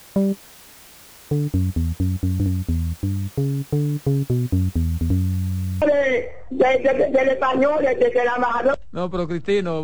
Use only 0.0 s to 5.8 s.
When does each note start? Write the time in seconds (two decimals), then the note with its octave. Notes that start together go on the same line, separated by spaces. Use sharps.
0.16 G3
1.31 D3
1.54 F#2
1.76 E2
2.00 F#2
2.23 F#2
2.40 G2
2.46 F#2
2.69 E2
3.03 G2
3.38 C#3
3.73 D3
4.07 C#3
4.30 B2
4.52 F#2
4.76 E2
5.01 E2
5.10 F#2